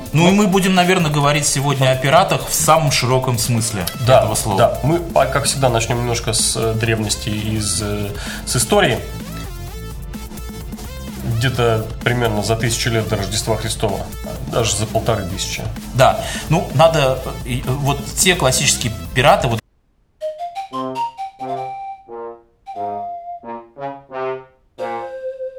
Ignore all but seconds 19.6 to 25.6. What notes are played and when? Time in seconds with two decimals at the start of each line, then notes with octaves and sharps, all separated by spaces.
20.21 D#5
20.39 F5
20.56 G5
20.72 C3 C6
20.95 A#5
21.18 G5
21.40 C3 G5
21.48 F5
21.57 G5
22.08 A#2
22.67 G5
22.75 G#2 F5
23.44 A#2
23.78 C#3
24.11 C3
24.79 A#2 C5